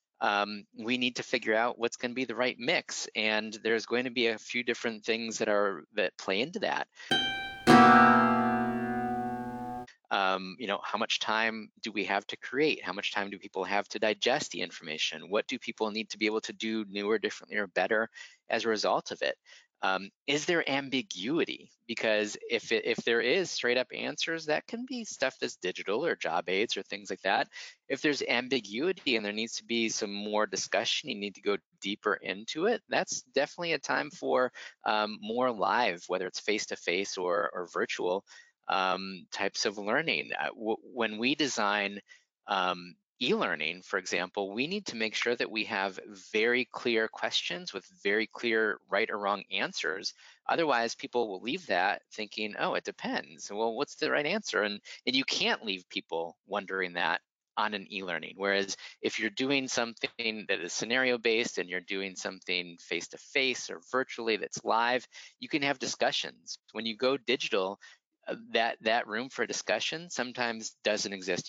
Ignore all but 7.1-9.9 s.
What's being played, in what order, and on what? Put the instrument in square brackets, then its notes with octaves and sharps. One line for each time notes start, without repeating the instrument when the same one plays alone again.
[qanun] G5
B2 A#3 E4 G4